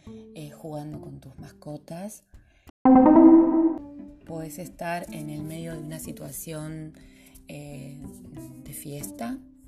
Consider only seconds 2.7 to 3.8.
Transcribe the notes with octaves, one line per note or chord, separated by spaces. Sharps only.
C4
C4
D#4
E4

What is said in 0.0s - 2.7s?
eh, jugando con tus mascotas.